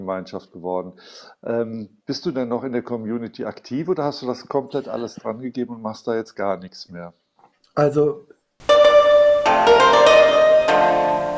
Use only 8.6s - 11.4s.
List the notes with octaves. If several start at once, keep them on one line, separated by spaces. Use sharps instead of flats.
D5
D5
C3 F3 A3
A#4
C5
D5
D#5
D3 F3 A3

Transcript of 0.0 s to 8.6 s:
Gemeinschaft geworden. Ähm, bist du denn noch in der Community aktiv oder hast du das komplett alles dran gegeben und machst da jetzt gar nichts mehr? Also